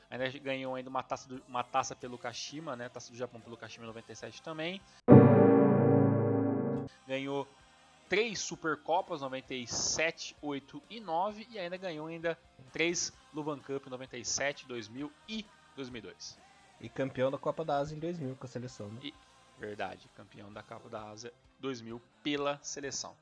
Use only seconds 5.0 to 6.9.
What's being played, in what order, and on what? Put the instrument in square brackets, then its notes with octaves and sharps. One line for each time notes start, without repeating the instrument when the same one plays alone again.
[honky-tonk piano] A2 C#3 G3 A#3 B3